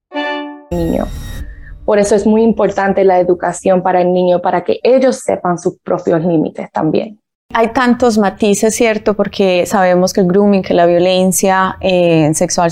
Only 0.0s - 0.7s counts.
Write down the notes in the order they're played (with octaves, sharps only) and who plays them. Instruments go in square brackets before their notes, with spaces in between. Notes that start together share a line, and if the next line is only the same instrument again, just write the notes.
[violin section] D4 F#4 D5 A5